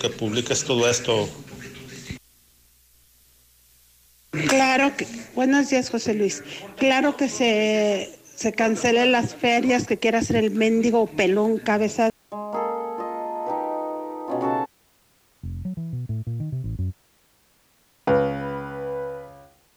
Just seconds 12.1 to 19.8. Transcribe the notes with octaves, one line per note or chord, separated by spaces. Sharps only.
G#3
A#3 G#4 A4
F4 D#5
D#4 G4 B4
B2 C#4 F4
C#3 F#4 A4 A5
F1
F#3
E3
B2
A2
A#2
D#3
C3
A1
F#2
C#2 B4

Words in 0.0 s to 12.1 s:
que publiques todo esto. Claro que, buenos días José Luis. Claro que se, se cancelen las ferias que quiera hacer el mendigo pelón cabeza